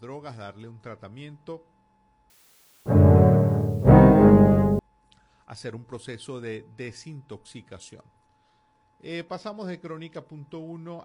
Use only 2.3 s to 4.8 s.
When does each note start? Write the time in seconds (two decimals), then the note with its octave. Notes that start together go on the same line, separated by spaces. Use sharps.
2.87 F#2 A2 D3 G#3
3.83 C2 C3 D#3 B3
4.17 G1 G#3